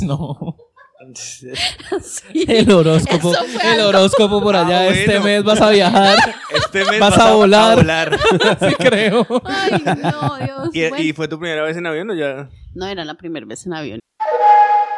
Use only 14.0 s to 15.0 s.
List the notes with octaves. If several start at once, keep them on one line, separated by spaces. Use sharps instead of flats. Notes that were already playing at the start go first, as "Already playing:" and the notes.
A5
D#5
B4
G#5